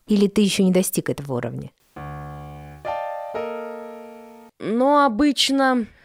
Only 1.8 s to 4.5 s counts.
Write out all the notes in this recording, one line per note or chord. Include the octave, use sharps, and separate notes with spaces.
D2
D5 D#5 F5 G5 A5
A#3 A4 A#4 D#5